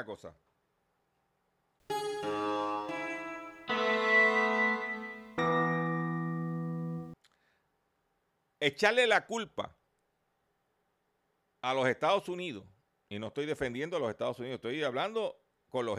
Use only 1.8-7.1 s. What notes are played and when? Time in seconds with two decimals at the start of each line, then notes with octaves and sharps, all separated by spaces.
1.90 G#4
2.23 G#2
2.89 E4
3.69 A3 B3 E5 C6 B6
5.38 E3 B3 D6 A#6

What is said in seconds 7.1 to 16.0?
echarle la culpa a los Estados Unidos, y no estoy defendiendo a los Estados Unidos, estoy hablando con los